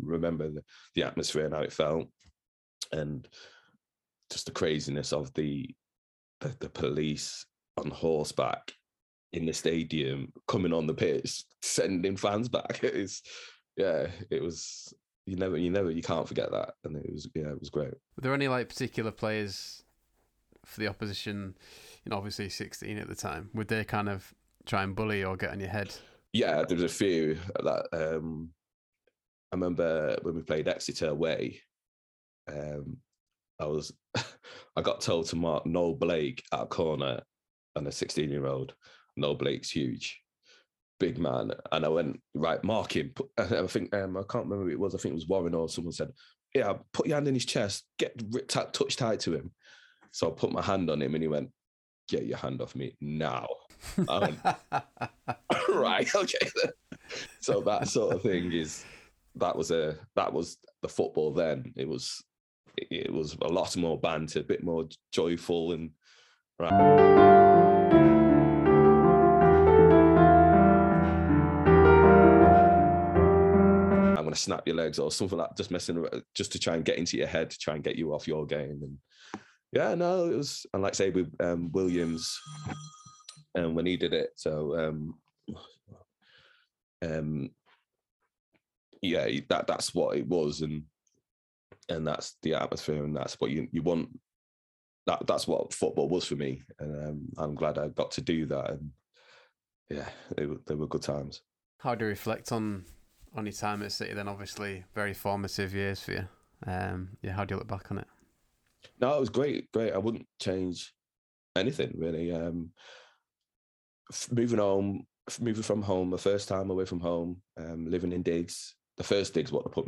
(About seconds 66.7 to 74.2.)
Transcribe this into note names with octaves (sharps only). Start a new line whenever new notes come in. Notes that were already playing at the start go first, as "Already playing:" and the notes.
Already playing: G2 F5
D3 A4
G4
G2 F4
F3
D2 E4
D3
D2 G4
G4
F3 F4
F4
E2 G4
A4
E3
E4
E2 F4
G3
E2
D3
E2 G4
A#4
G3 F4
E4
F2 F4
D3
F2 G4
G3
G3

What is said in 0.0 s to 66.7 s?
remember the, the atmosphere and how it felt, and just the craziness of the, the the, police on horseback in the stadium, coming on the pitch, sending fans back. It is, yeah, it was. You never, you never, you can't forget that, and it was, yeah, it was great. Were there any like particular players for the opposition? You know, obviously sixteen at the time. Would they kind of try and bully or get on your head? Yeah, there was a few that um, I remember when we played Exeter away. Um, I was I got told to mark Noel Blake at a corner and a 16 year old. Noel Blake's huge, big man. And I went, right, mark him. I think um, I can't remember who it was. I think it was Warren or someone said, Yeah, put your hand in his chest, get touch tight to him. So I put my hand on him and he went, Get your hand off me now. Um, right, okay. so that sort of thing is that was a that was the football then. It was it was a lot more banter, a bit more joyful, and right,